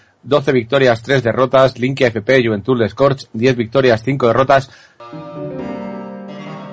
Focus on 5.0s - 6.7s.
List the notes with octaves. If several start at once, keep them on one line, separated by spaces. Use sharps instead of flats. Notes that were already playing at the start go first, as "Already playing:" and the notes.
Already playing: A#2
D#3
D3 F#3
C4
C3 G3 A#3
D3
F#3
C3 D#3
C3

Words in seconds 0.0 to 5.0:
12 victorias, 3 derrotas, Linkia FP, Juventud de Scorch, 10 victorias, 5 derrotas,